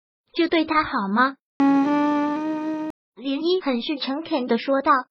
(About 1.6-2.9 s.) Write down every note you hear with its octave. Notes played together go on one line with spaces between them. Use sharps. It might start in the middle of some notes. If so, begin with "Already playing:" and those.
Already playing: C#4
D4
D#4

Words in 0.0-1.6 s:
这对他好吗？